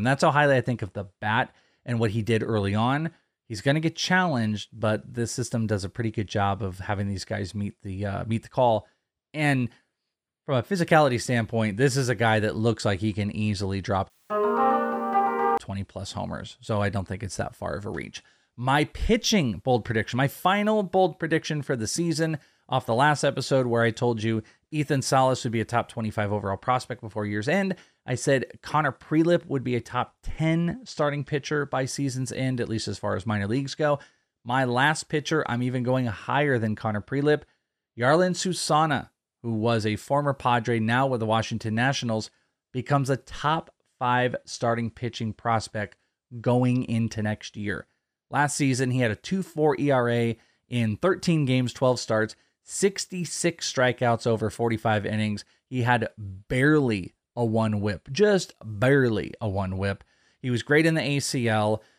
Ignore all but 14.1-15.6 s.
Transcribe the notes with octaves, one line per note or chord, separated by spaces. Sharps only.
G#3
A#3
C4
D4
G4
G4
A#4
G4